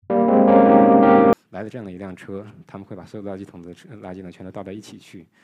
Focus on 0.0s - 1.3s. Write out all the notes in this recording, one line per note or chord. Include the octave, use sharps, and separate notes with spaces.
G3 A#3
G#3 C4
A#3 C#4
D#4 G4
G4 A#4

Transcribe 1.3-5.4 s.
来了这样的一辆车，他们会把所有垃圾桶的垃圾呢全都倒在一起去，